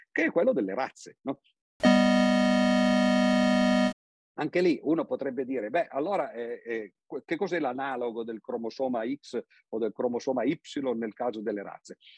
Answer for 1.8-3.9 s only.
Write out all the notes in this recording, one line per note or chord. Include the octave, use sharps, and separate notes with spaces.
G3 B3 D#5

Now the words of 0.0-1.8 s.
che è quello delle razze. No?